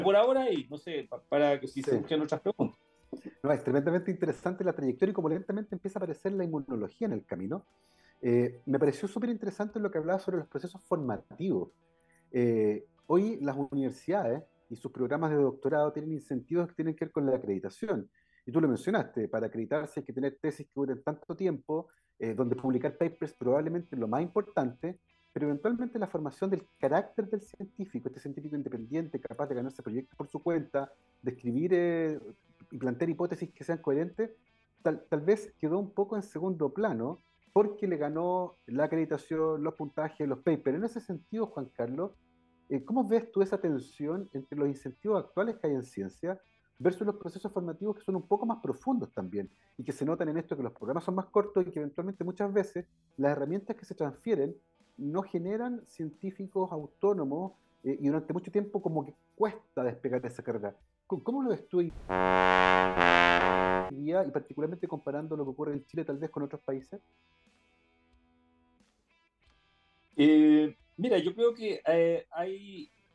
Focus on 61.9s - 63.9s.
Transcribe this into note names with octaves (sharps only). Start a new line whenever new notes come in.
F#2
F2
F#2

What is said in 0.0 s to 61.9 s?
por ahora ahí, no sé, para que si se busquen otras preguntas. No, es tremendamente interesante la trayectoria y como lentamente empieza a aparecer la inmunología en el camino. Eh, me pareció súper interesante lo que hablaba sobre los procesos formativos. Eh, hoy las universidades y sus programas de doctorado tienen incentivos que tienen que ver con la acreditación. Y tú lo mencionaste, para acreditarse hay que tener tesis que duren tanto tiempo, eh, donde publicar papers probablemente es lo más importante, pero eventualmente la formación del carácter del científico, este científico independiente, capaz de ganarse proyectos por su cuenta, de eh, y plantear hipótesis que sean coherentes, tal, tal, vez quedó un poco en segundo plano porque le ganó la acreditación, los puntajes, los papers. En ese sentido, Juan Carlos, ¿cómo ves tú esa tensión entre los incentivos actuales que hay en ciencia versus los procesos formativos que son un poco más profundos también y que se notan en esto que los programas son más cortos y que eventualmente muchas veces las herramientas que se transfieren no generan científicos autónomos eh, y durante mucho tiempo como que cuesta despegar esa carga. ¿Cómo lo ves tú hoy